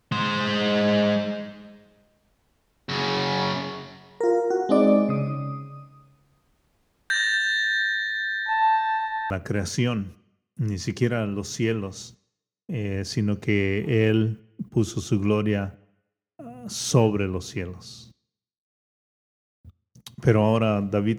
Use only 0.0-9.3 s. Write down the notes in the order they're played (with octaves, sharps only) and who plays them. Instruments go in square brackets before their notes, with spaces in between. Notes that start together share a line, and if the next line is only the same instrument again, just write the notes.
[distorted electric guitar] G#3 C5
F#2 C#3
[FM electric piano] F4 A#4
F#4
G#3 C4 D#4 D5
C#3 D#6
[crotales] G6 A6 A#6
[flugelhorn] A5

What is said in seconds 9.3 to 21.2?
la creación ni siquiera los cielos, eh, sino que Él puso su gloria ah, sobre los cielos. Pero ahora David